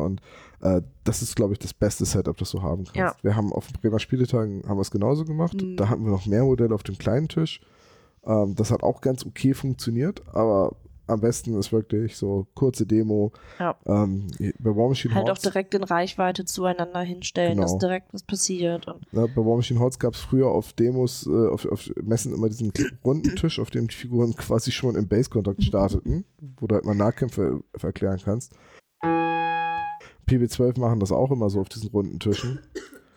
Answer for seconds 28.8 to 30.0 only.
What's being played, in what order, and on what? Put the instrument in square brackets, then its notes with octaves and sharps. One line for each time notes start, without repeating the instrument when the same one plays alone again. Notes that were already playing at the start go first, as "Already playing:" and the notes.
[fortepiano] E3 [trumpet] G#5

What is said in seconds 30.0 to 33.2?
PB12 machen das auch immer so auf diesen runden Tischen.